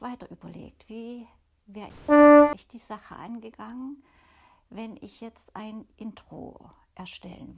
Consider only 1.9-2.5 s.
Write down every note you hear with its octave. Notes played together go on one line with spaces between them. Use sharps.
D4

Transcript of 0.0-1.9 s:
weiter überlegt, wie wäre